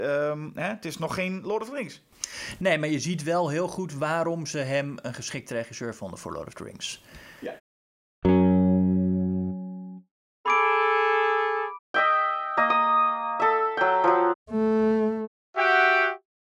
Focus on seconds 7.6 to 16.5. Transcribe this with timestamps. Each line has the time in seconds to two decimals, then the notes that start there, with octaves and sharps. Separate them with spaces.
8.25 F#2 F#3 C#4
10.46 G#4 A4 B5 D6 D7
11.94 D#5 E5 G5
12.57 A#3 D#5
12.70 D#6
13.40 A4 E5
13.77 F#3 G5
14.04 F3 F#3
14.50 A3
15.57 F#4 G4 E5 F#5 G5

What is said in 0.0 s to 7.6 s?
ehm, hè, het is nog geen Lord of the Rings. Nee, maar je ziet wel heel goed waarom ze hem een geschikte regisseur vonden voor Lord of the Rings. Ja.